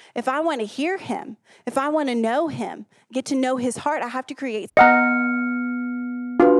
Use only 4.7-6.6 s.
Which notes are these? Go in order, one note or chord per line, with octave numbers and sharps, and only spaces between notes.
B3 D#5 F#5 A#5 F6 C#7
D4 F4 F#4 B4